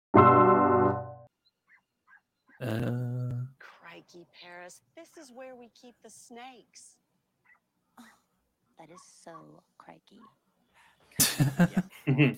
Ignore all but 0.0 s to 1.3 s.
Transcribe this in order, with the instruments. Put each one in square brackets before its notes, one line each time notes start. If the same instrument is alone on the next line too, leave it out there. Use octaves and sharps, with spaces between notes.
[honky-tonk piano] G2 B2 C6 E6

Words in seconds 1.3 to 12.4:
Uh, Crikey, Paris, this is where we keep the snakes. That is so crikey.